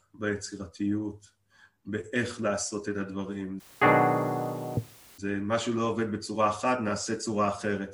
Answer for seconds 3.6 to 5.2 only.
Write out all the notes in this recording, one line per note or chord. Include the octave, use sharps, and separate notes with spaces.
B2 D#3 F#3 D4 F#4 G#4